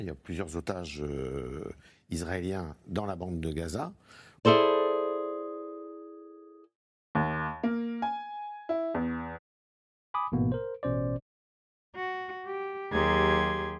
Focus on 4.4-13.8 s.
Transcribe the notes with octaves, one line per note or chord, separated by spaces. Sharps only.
E4 G#4 A4 C5 D5
D#2
A#3
G#5
E4
E2
G#5 B5 D6 D#6
A1 G#2 B2 A#3 B3
A#4 C5
A1 B2 C#4 C5 D5
F#4
G4
D#2 F#3 G4 G#4 C6 G#6